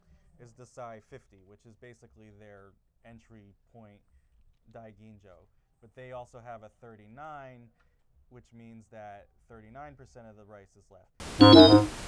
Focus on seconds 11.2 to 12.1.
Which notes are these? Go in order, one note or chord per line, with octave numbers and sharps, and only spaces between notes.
G#2 C#4
F#2 E4
D#4
G#2